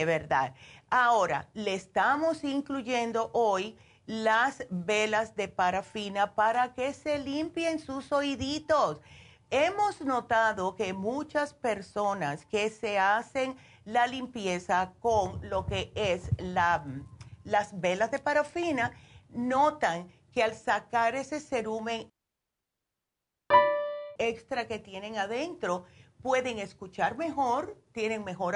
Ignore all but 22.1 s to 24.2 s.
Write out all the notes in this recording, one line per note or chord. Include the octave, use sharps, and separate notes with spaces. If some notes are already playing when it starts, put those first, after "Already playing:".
D5 B5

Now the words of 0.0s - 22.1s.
verdad. Ahora, le estamos incluyendo hoy las velas de parafina para que se limpien sus oíditos. Hemos notado que muchas personas que se hacen la limpieza con lo que es la, las velas de parafina, notan que al sacar ese cerumen